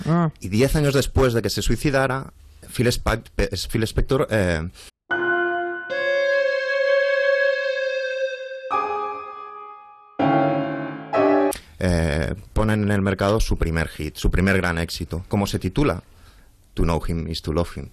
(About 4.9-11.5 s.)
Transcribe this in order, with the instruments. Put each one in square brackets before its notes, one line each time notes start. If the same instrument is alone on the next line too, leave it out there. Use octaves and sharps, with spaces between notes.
[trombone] F4 [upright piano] F#6
[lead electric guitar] C5 [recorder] C#5
[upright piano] G#4 G#5 D6 D#6
D2 D#3 C#4 E4 F5 G5
D4 G4 C#5 D#5 E5 G#5